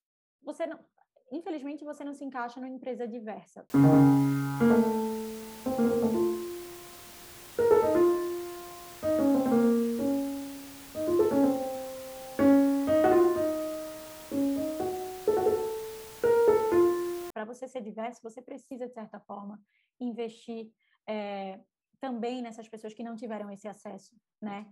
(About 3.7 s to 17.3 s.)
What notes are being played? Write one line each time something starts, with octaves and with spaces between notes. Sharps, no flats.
C#3
D#3
C#3
A#3
A3
C4
A#3
C4
A#3
A3
F4
A#4
A4
D#4
F4
D#4
C#4
C4
C4
A#3
C#4
D#4
F4
A4
C#4
C4
C#4
D#4
F#4
F4
D#4
C#4
D#4
F#4
A4
F#4
A4
A#4
A4
F4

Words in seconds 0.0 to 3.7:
Você não, infelizmente, você não se encaixa numa empresa diversa.